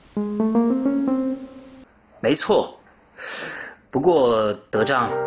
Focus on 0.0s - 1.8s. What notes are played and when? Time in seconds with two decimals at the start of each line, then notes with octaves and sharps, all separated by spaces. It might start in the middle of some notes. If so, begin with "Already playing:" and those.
0.17 G#3
0.40 A3
0.55 A#3
0.70 C4
0.86 C#4
1.08 C4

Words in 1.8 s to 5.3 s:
没错。不过德章，